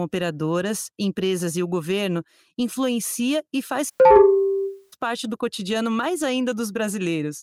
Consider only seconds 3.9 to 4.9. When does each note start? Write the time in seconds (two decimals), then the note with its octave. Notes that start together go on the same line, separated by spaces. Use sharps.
4.00 C5
4.05 A5
4.10 G#4
4.16 G4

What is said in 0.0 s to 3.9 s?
operadoras, empresas e o governo, influencia e faz